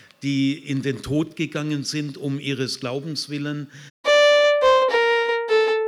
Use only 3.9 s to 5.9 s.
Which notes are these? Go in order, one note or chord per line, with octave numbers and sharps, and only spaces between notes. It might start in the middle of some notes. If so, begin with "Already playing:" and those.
D5
C5
A#4
A4